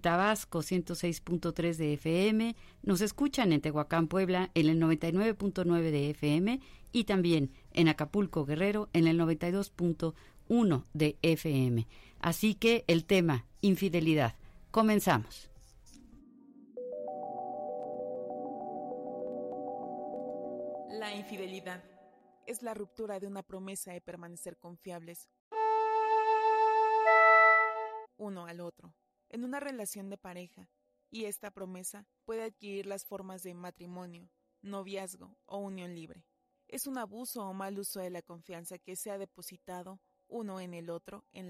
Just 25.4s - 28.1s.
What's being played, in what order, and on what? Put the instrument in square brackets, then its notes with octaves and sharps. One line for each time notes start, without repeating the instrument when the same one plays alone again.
[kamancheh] A4
[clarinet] E5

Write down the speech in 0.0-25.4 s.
Tabasco, 106.3 de FM. Nos escuchan en Tehuacán, Puebla, en el 99.9 de FM y también en Acapulco, Guerrero, en el 92.1 de FM. Así que el tema, infidelidad. Comenzamos. La infidelidad es la ruptura de una promesa de permanecer confiables